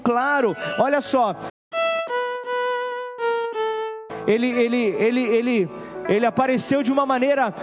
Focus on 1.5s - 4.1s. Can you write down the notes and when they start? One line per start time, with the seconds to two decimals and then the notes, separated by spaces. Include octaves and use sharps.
1.74 E5
2.10 B4
2.46 B4
3.19 A#4
3.55 A4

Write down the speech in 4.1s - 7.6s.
ele, ele, ele, ele, ele apareceu de uma maneira